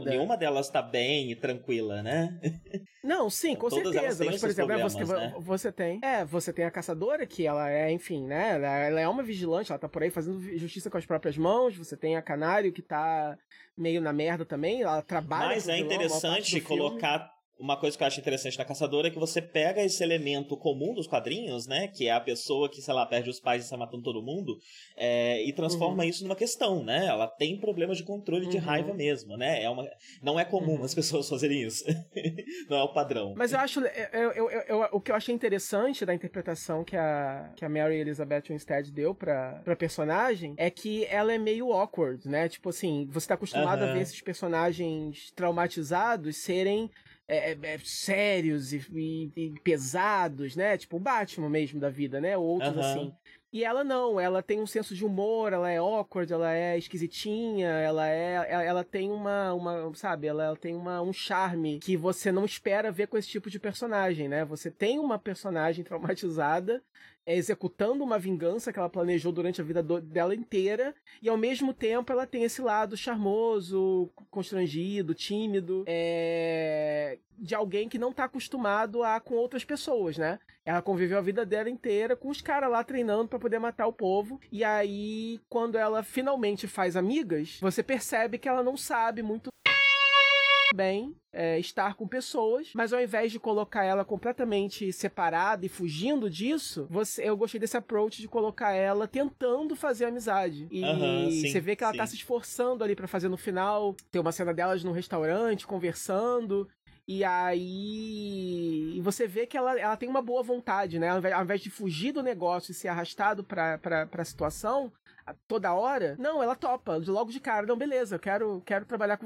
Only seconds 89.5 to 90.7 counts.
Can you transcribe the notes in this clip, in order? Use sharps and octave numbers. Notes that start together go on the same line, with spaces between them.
C#5